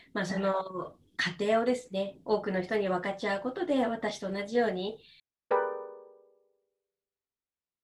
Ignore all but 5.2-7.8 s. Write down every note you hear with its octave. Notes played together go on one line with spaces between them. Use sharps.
G4 G#4 A#4 B4 D5 G5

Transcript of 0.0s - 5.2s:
まあ、その過程をですね、多くの人に分かち合うことで私と同じように